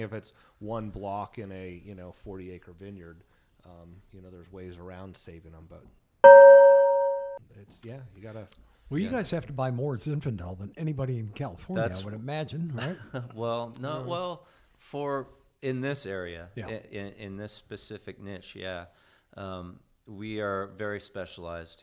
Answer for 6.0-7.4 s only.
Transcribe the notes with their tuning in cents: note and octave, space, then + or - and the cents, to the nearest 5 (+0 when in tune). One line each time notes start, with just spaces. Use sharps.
C#5 +0 A#5 +0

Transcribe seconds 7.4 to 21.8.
it's yeah, you gotta. Well, you Yeah. guys have to buy more Zinfandel than anybody in California, That's- I would imagine, right? Well, no, well, for in this area, Yeah. in, in this specific niche, yeah, um, we are very specialized.